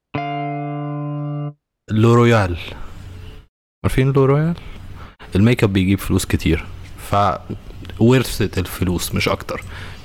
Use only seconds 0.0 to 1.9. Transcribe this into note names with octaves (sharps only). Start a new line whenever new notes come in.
D3 F5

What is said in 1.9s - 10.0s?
لورويال عارفين لورويال الميك أب بيجيب فلوس كتير ف ورثت الفلوس مش أكتر.